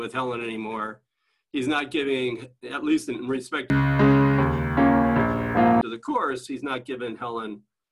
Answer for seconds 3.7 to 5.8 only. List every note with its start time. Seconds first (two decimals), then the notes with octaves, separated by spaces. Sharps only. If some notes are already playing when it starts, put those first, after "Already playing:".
Already playing: C#2
3.99 C#3 G#3
4.38 D#2
4.77 C#3 A#3 C#4 F4
5.16 A#1
5.55 G#2 F3 A#3 F4